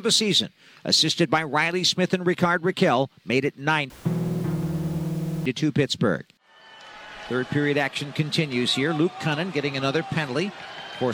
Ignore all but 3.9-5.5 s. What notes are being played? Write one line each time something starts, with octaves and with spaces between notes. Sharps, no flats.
B2 E3 F#3
E2 D#3 F3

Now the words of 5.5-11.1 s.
to 2 Pittsburgh. Third period action continues here. Luke Kunin getting another penalty for